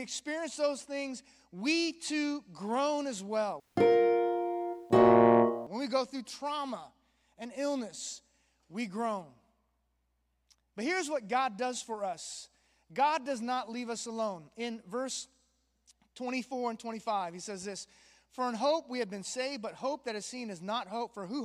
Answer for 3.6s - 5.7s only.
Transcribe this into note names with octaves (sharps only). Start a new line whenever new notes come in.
F4 A#4
A#2 F#4 D#5 E5